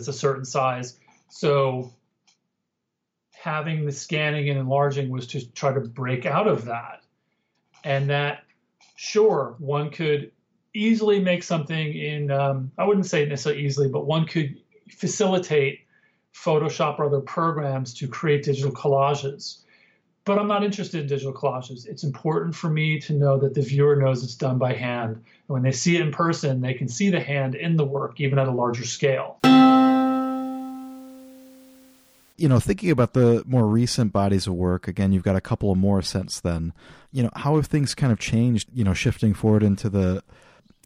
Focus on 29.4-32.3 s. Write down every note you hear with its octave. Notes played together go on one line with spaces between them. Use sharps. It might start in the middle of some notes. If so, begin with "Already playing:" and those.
C4 E5 A5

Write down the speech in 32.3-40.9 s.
You know, thinking about the more recent bodies of work, again, you've got a couple of more since then. You know, how have things kind of changed, you know, shifting forward into the